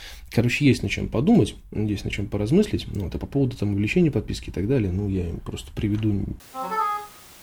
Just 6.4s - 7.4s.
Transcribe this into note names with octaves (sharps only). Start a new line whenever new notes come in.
C4
F#3
A4
G#4